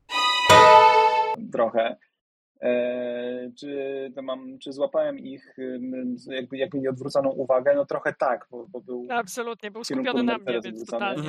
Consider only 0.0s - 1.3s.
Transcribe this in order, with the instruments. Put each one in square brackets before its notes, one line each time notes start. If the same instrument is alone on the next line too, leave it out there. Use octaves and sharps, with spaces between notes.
[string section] B5 D#6
[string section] A4 [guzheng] B4 D#5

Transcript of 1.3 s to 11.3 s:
trochę. E, czy, to mam, czy złapałem ich jakby, jakby nie odwróconą uwagę? No trochę tak, bo, bo był Absolutnie, był skupiony na mnie, więc totalnie.